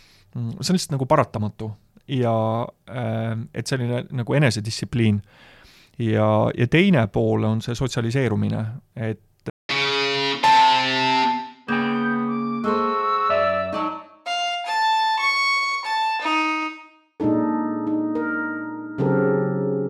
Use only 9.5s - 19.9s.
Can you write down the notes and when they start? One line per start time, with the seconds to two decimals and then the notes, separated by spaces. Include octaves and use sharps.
9.71 C#3
10.44 C3 A5
11.68 C#3 A#3 B3 G5 G6
12.27 D6
12.64 G#3 F#4 A4 C5 E6
13.29 F#2 D5 E5
13.73 F#3 D#4 D5 A5
14.26 F5
14.66 A5
15.21 C#6
15.85 A5
16.22 D#4
17.20 A#2 G#3 D4 D#4 A4
17.87 D#4
18.15 A#4
18.98 C#3 F#3 C4 G4 A4 A#4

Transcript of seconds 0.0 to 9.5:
mm, see on lihtsalt nagu paratamatu ja äh, et selline nagu enesedistsipliin ja, ja teine pool on see sotsialiseerumine, et